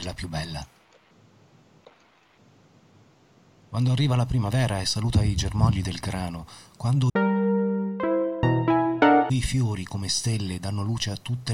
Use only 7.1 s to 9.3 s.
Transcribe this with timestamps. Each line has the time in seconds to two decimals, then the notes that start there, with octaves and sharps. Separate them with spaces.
7.15 G3 A#4
8.00 E4 C5
8.43 B2 E3 A#5
8.68 E4 G#5
9.02 D4 A4 A#4 D#5 F5 F#5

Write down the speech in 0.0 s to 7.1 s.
è la più bella. Quando arriva la primavera e saluta i germogli del grano, quando